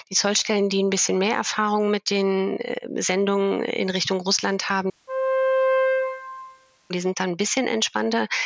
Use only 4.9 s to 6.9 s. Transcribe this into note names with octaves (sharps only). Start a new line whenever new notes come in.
C5